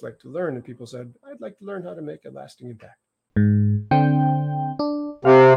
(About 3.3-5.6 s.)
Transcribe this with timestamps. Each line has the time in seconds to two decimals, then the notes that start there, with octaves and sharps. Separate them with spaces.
3.36 G#2
3.91 D3 C4 G5
4.79 D4
5.25 C3 F5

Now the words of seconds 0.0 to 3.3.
like to learn? And people said, I'd like to learn how to make a lasting impact.